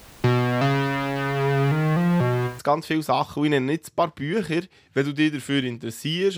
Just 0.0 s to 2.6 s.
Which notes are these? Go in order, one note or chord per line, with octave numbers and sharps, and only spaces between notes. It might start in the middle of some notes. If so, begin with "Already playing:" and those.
B2
C#3
D#3
F3
B2